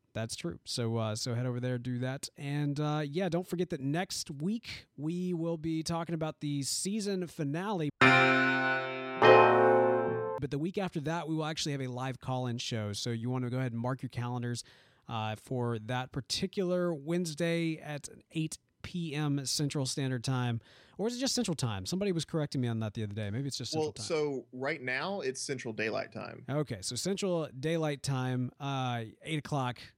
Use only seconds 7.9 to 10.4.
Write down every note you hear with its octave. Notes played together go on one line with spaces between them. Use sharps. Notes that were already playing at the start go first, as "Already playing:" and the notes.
C3 C4 F4 F#6 D7
A#2 C4 F#4 A4 C5 D#5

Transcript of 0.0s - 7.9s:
That's true. So uh, so head over there, do that, and uh, yeah, don't forget that next week we will be talking about the season finale.